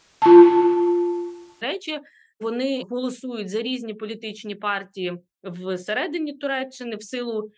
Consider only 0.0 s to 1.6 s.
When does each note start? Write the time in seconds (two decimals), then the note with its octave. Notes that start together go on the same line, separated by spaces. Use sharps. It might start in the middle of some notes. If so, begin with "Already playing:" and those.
0.22 F4 A5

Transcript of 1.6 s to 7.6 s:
речі. Вони голосують за різні політичні партії всередині Туреччини в силу